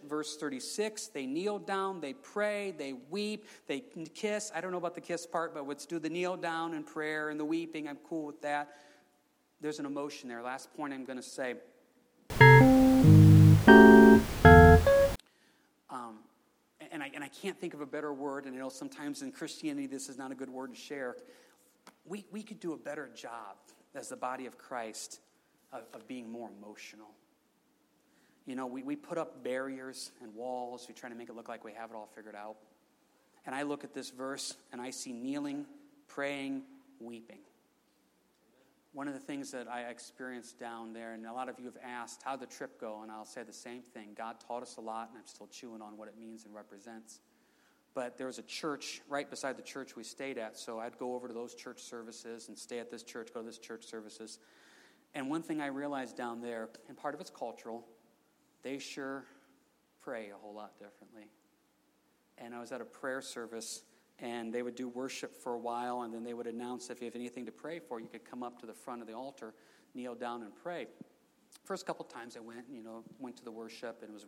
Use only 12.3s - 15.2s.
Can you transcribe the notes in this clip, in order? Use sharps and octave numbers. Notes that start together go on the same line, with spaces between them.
C3 A4 A#5 G#6 C7
C4
G#2 D#3
A3 C#4 F#4 G4 A#5 G6
G1 E2 A4 F5 G#6
C#5